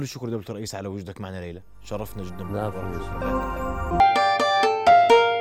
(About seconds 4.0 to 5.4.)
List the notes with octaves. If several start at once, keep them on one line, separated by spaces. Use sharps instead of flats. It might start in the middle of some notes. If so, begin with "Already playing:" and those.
Already playing: F5 G5
D5
D5
A4
E5 F5
A#4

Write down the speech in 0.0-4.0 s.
الشكر دكتور رئيس على وجودك معنا ليلى. شرفنا جدا نعم